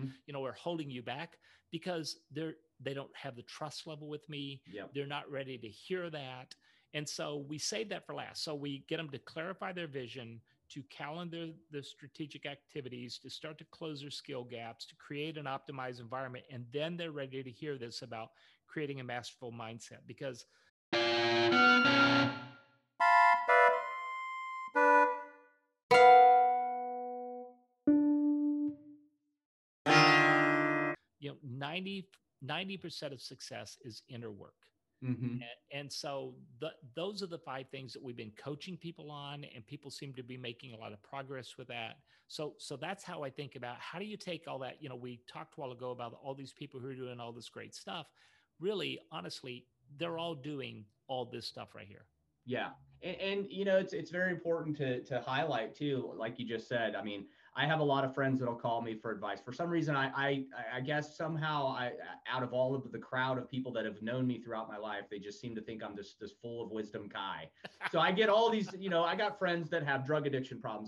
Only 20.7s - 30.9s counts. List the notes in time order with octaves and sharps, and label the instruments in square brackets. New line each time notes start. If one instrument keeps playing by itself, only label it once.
[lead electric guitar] F4 D5
[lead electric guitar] B3 [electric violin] F6
[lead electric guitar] B2 C#4
[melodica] F5 A5 B5 C6
B4 D5 E5 F5
C6
D4 B4
[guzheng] B3 F5
[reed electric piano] D4
[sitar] D3 D#3 F4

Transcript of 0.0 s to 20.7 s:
that you know are holding you back because they're they don't have the trust level with me. Yep. They're not ready to hear that." And so we save that for last. So we get them to clarify their vision, to calendar the strategic activities, to start to close their skill gaps, to create an optimized environment, and then they're ready to hear this about creating a masterful mindset because